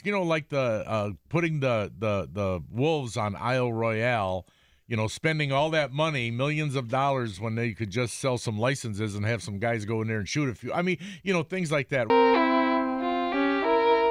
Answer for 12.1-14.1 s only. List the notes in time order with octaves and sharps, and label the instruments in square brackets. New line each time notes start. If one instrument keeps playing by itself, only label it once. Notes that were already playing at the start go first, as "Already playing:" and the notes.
Already playing: [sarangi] C4 [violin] A#4
[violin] E4
F4
[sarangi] C#4 [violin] G4
[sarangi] E4 [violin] A#4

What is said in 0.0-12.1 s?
You know, like the uh, putting the the the wolves on Isle Royale. You know, spending all that money, millions of dollars, when they could just sell some licenses and have some guys go in there and shoot a few. I mean, you know, things like that.